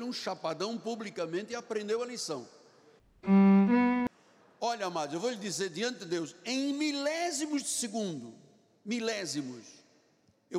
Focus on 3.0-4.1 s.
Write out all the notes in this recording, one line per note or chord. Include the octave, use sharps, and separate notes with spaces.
G3
B3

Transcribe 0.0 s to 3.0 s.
um chapadão publicamente e aprendeu a lição.